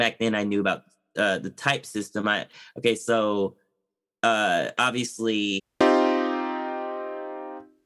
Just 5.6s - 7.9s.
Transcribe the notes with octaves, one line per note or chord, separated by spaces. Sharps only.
C4 D#4 F4 G4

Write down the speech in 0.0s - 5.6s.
back then I knew about uh, the type system. I okay, so uh obviously